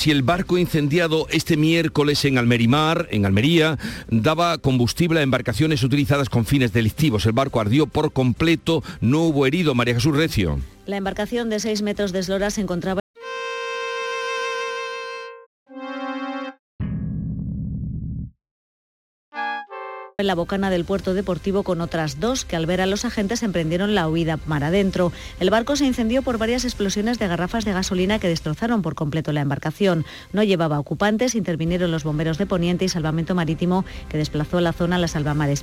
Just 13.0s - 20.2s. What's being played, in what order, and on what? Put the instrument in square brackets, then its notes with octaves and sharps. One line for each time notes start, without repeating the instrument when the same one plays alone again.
[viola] A#4 C5
[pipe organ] C4 C#4 C5
[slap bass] D#1 C2 E3 G#3
[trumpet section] A#3 D4 G#5
G4 A4 C5 C#5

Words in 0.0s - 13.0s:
si el barco incendiado este miércoles en Almerimar, en Almería, daba combustible a embarcaciones utilizadas con fines delictivos. El barco ardió por completo, no hubo herido. María Jesús Recio. La embarcación de 6 metros de eslora se encontraba